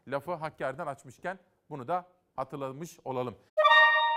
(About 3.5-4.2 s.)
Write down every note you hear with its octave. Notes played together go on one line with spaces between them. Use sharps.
D#5
D6
A#5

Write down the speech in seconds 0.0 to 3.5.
Lafı Hakkari'den açmışken bunu da hatırlamış olalım.